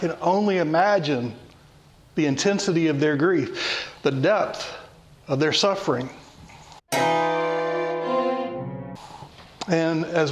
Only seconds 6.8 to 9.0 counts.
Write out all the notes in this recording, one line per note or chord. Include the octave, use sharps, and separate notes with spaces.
E3 D#4 F4 D5
B3 C4 F4
B1 C#3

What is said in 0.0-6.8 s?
can only imagine the intensity of their grief, the depth of their suffering.